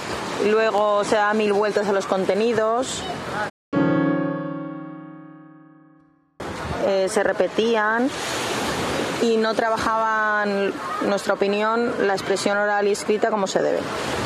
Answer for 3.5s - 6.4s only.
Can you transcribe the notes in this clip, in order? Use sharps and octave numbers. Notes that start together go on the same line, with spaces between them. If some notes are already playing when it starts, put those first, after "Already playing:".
D#3 F3 C#4